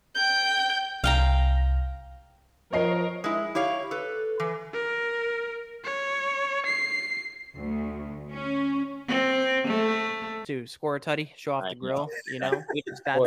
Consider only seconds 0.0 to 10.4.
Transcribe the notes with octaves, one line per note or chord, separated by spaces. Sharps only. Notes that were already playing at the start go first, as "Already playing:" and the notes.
G5 G6
C2 F5 G5 A#5
F3 A#4 C#5 D#5 C7
G#3 E4
E4 G4 C#5 F5
A4 B4
E3
A#4
C#5
C7
D2
C#4
C4
A3